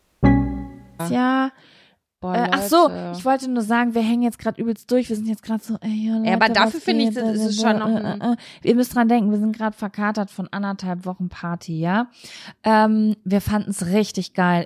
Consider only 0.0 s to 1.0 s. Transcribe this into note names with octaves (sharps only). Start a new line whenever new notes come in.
B1 B2 G3 C#4 G#5 B6